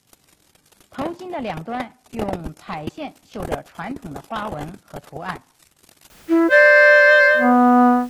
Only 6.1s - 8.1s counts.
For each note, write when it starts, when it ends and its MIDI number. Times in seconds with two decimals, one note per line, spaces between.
6.29 6.50 64
6.50 7.57 72
6.50 7.45 74
7.38 8.04 59